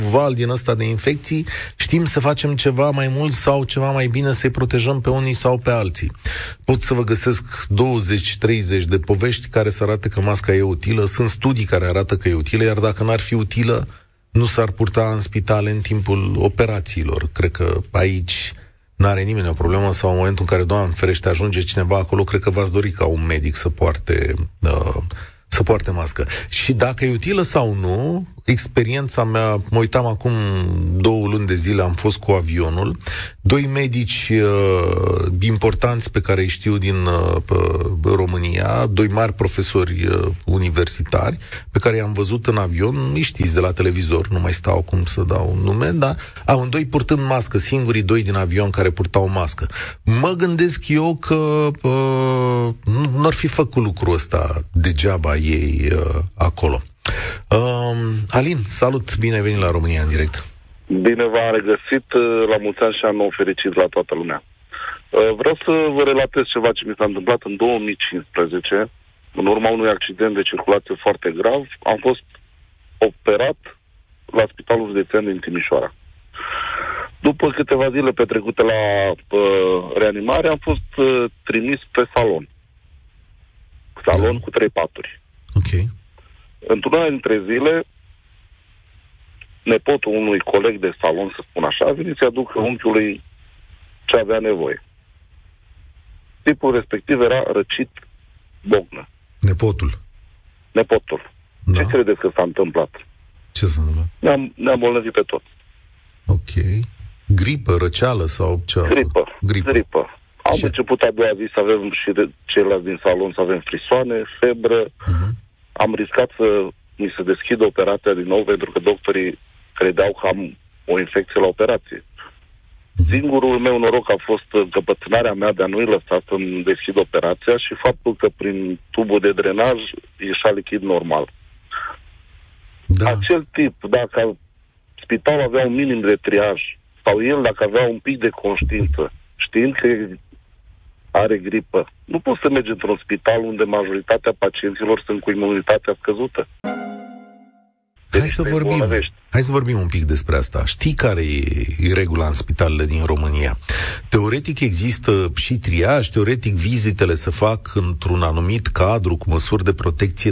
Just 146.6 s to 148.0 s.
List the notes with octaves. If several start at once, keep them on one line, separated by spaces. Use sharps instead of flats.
G#3 B3 C4 F5 F#5